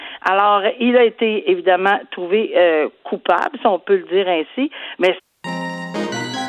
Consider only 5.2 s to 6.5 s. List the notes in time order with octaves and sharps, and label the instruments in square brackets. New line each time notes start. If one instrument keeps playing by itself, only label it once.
[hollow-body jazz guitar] F3 G#3 C4 [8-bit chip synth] A#5
[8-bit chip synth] G#3 D#4 [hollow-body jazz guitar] F4 A#4 C#5
[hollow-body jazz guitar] B2 F5 A#5 [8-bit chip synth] F#6 B6
[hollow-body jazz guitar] C4 G5 [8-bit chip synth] G#6 B6